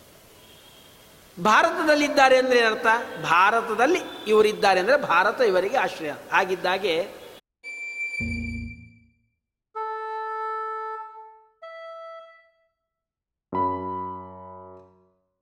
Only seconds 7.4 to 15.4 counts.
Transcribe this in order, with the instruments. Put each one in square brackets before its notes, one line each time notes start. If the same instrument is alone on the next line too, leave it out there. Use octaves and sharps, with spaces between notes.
[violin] D7
[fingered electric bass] A1 E2 A#3
[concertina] A4
E5
[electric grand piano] F#2 B5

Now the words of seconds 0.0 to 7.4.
ಭಾರತದಲ್ಲಿದ್ದಾರೆ ಅಂದರೆ ಏನರ್ಥ? ಭಾರತದಲ್ಲಿ ಇವರಿದ್ದಾರೆ ಅಂದರೆ ಭಾರತ ಇವರಿಗೆ ಆಶ್ರಯ. ಆಗಿದ್ದಾಗೆ